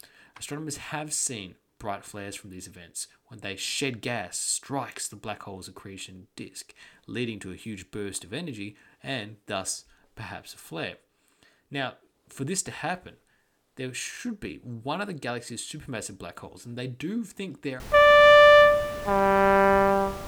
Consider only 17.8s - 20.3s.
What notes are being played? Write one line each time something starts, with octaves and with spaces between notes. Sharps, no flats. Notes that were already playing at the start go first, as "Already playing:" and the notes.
D5
G3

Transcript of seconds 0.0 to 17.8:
Astronomers have seen bright flares from these events when they shed gas strikes the black hole's accretion disk, leading to a huge burst of energy and thus perhaps a flare. Now, for this to happen, there should be one of the galaxy's supermassive black holes, and they do think there